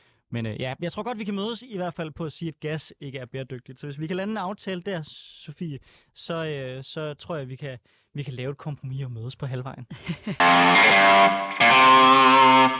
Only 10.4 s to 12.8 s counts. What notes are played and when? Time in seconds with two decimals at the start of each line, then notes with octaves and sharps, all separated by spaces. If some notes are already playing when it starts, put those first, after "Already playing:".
Already playing: F2
10.75 G2
10.83 A2
10.91 G2
11.61 A#2
11.70 C3